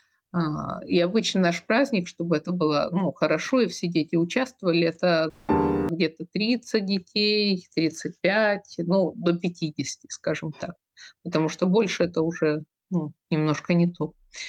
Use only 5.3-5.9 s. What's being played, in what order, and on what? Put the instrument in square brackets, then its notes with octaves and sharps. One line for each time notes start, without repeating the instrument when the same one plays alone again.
[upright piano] E2 D3 G3 A#3 A5